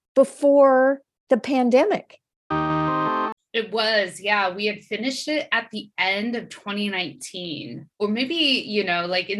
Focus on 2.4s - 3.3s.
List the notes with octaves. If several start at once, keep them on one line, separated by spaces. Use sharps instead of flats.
D#2 D#4 G4
D#3
C4
A3